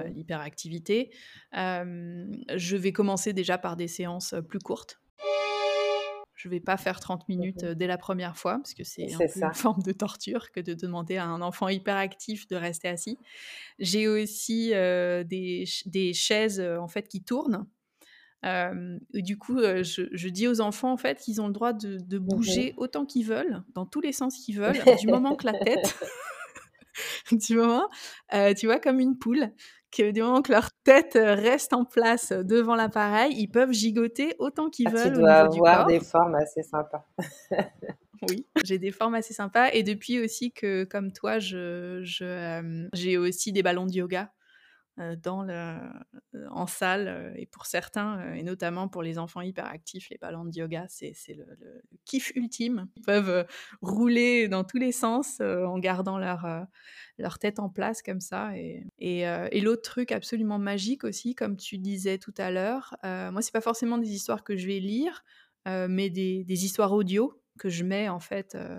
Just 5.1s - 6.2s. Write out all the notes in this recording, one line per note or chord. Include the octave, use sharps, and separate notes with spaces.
G#4 D5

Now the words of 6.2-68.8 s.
Je ne vais pas faire 30 minutes dès la première fois, parce que c'est une forme de torture que de demander à un enfant hyperactif de rester assis. J'ai aussi des, des, chaises en fait qui tournent du coup, je, dis aux enfants en fait qu'ils ont le droit de, mmh bouger autant qu'ils veulent, dans tous les sens qu'ils veulent, du moment que la tête, du moment, tu vois, comme une poule, que du moment que leur tête reste en place devant l'appareil, ils peuvent gigoter autant qu'ils ah, veulent. Tu dois avoir des formes assez sympas. oui, j'ai des formes assez sympas. Et depuis aussi que, comme toi, je, j'ai aussi des ballons de yoga dans le, euh, en salle. Euh, et pour certains, et notamment pour les enfants hyperactifs, les ballons de yoga, c'est le, le, kiff ultime. Ils peuvent rouler dans tous les sens en gardant leur, leur tête en place comme ça. Et, et, l'autre truc absolument magique aussi, comme tu disais tout à l'heure, moi, c'est pas forcément des histoires que je vais lire, mais des, des histoires audio que je mets en fait